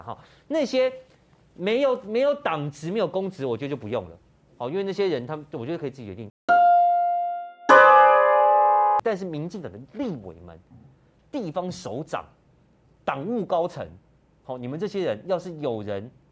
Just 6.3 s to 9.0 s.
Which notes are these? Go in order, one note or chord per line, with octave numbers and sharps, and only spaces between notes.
F5
G#4 B4 C5 D5